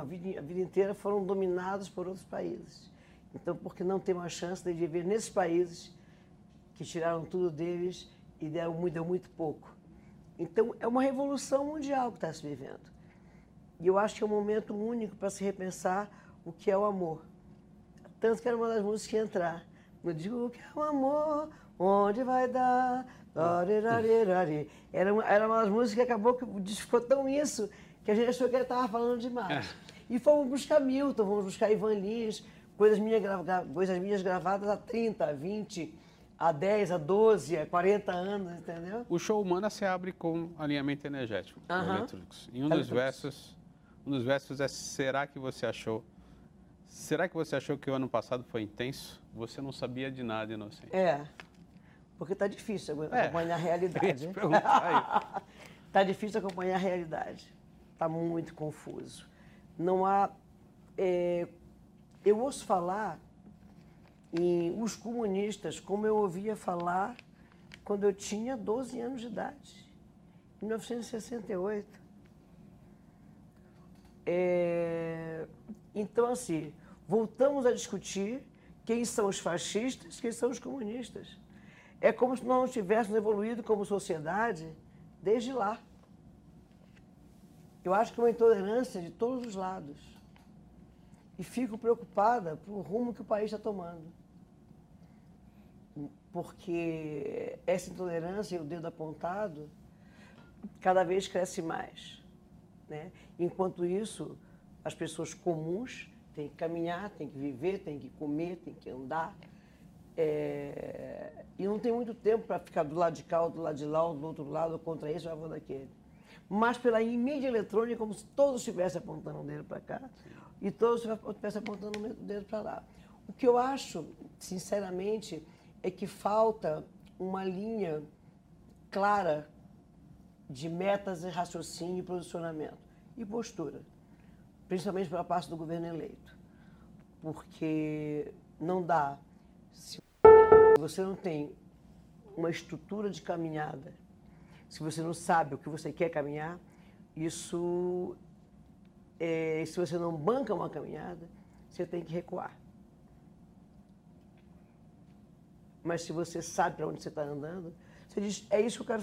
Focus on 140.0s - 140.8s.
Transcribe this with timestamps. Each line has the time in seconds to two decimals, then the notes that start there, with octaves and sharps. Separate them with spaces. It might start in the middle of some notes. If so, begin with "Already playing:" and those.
140.25 A4
140.52 A4